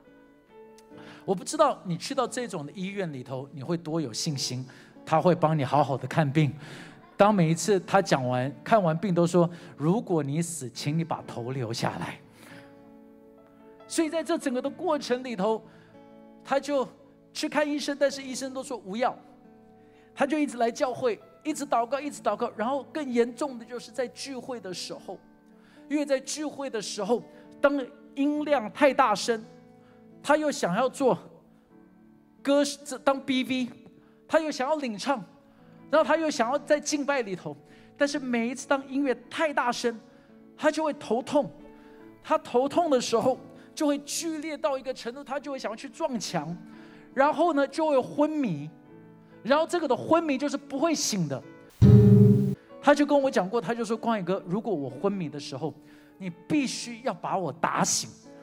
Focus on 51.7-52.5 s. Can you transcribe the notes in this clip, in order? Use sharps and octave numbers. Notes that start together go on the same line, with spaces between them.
A#2 C#3 G3 G#3